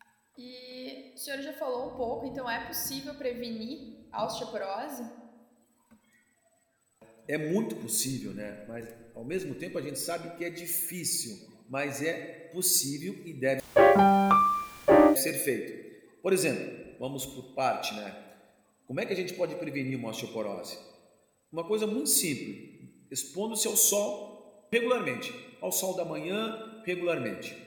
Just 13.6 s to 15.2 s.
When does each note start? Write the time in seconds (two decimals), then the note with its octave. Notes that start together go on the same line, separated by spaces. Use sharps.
13.76 F4 G4 G#4 C#5 D5
13.95 G3 G5
14.31 D6
14.88 D4 D#4 F4 G4 C#5 D5